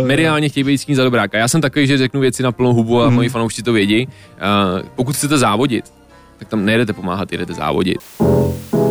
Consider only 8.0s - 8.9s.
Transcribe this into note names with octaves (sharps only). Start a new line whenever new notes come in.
F1 E2 C3 G#3
C3 E3 G#3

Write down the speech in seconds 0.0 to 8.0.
mediálně chtějí být všichni za dobráka. Já jsem takový, že řeknu věci na plnou hubu a moji fanoušci to vědí. Uh, pokud chcete závodit, tak tam nejedete pomáhat, jedete závodit.